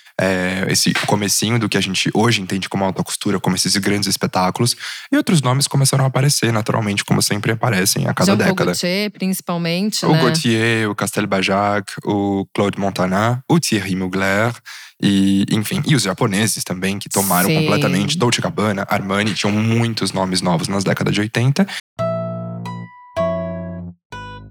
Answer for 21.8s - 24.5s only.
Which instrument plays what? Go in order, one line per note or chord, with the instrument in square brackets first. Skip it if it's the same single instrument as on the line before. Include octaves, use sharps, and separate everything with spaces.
[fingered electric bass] A#2 F3 [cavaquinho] E5
[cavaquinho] B5
[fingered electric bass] F#2 F3 [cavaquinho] E4 C#5
[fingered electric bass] G#1 [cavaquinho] B4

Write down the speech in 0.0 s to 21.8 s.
É, esse comecinho do que a gente hoje entende como alta costura, como esses grandes espetáculos. E outros nomes começaram a aparecer naturalmente, como sempre aparecem a cada Jean década. O Gaultier, principalmente, O né? Gaultier, o Castel Bajac, o Claude Montana, o Thierry Mugler. E, enfim, e os japoneses também, que tomaram Sim. completamente. Dolce Gabbana, Armani, tinham muitos nomes novos nas décadas de 80.